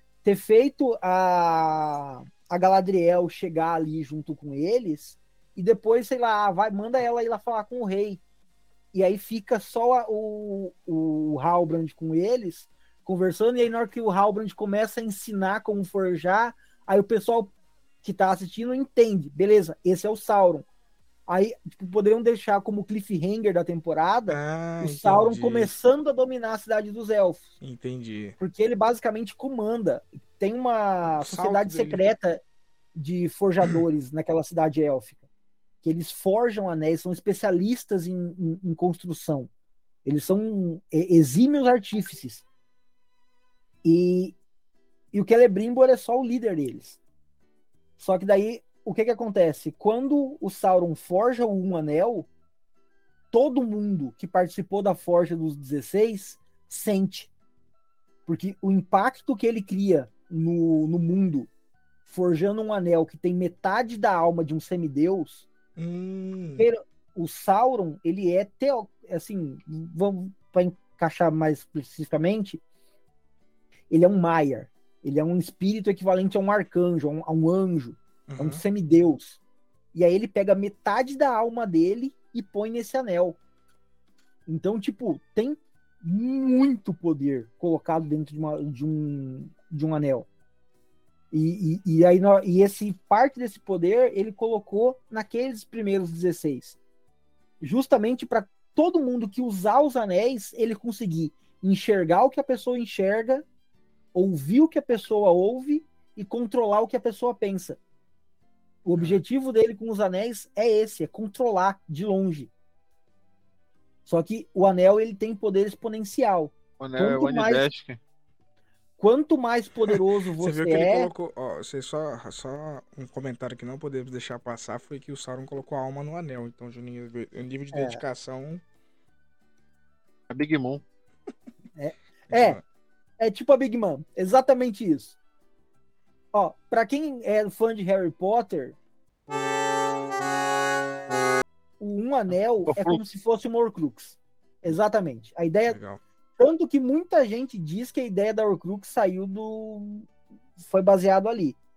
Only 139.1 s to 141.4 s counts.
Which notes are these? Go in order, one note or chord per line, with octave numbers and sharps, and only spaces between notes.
C#3 G4 A4
G4
C#3 F#4 G#4
C3 F#4 G#4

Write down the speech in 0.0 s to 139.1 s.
ter feito a, a Galadriel chegar ali junto com eles e depois, sei lá, vai, manda ela ir lá falar com o rei e aí fica só o, o Halbrand com eles, conversando, e aí na hora que o Halbrand começa a ensinar como forjar, aí o pessoal que tá assistindo entende, beleza, esse é o Sauron. Aí tipo, poderiam deixar como cliffhanger da temporada ah, o entendi. Sauron começando a dominar a cidade dos elfos. Entendi. Porque ele basicamente comanda. Tem uma sociedade secreta de forjadores naquela cidade élfica que eles forjam anéis, são especialistas em, em, em construção. Eles são exímios artífices. E, e o Celebrimbor é só o líder deles. Só que daí, o que que acontece? Quando o Sauron forja um anel, todo mundo que participou da forja dos 16 sente. Porque o impacto que ele cria no, no mundo, forjando um anel que tem metade da alma de um semideus, Hum. O Sauron, ele é teo, assim, vamos para encaixar mais especificamente, ele é um Maiar. Ele é um espírito equivalente a um arcanjo, a um, a um anjo, uhum. a um semideus. E aí ele pega metade da alma dele e põe nesse anel. Então, tipo, tem muito poder colocado dentro de, uma, de, um, de um anel. E, e, e, aí, e esse parte desse poder ele colocou naqueles primeiros 16. Justamente para todo mundo que usar os anéis, ele conseguir enxergar o que a pessoa enxerga, ouvir o que a pessoa ouve e controlar o que a pessoa pensa. O objetivo dele com os anéis é esse, é controlar de longe. Só que o anel ele tem poder exponencial. O anel é Quanto é o mais, Quanto mais poderoso você, você viu que é... ele colocou, ó, você só, só um comentário que não podemos deixar passar foi que o Sauron colocou a alma no anel. Então, Juninho, o nível de é. dedicação. A Big Mom. É, é, é tipo a Big Mom, exatamente isso. Ó, para quem é fã de Harry Potter,